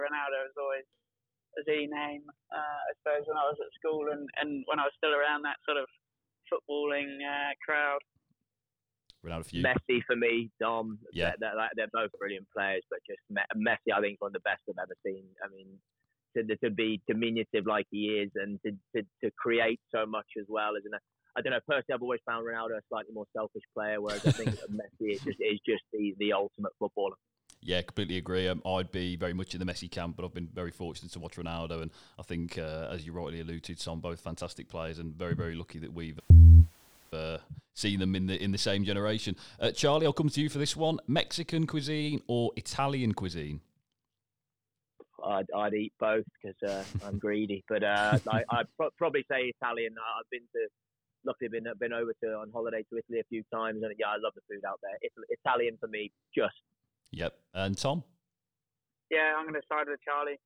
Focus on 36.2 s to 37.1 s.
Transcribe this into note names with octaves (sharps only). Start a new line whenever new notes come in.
E2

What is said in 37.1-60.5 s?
uh, seen them in the in the same generation. Uh, Charlie, I'll come to you for this one: Mexican cuisine or Italian cuisine? I'd, I'd eat both because uh, I'm greedy, but uh, I, I'd pro- probably say Italian. I've been to luckily been been over to on holiday to Italy a few times, and yeah, I love the food out there. It's, Italian for me, just. Yep, and Tom. Yeah, I'm going to side with Charlie.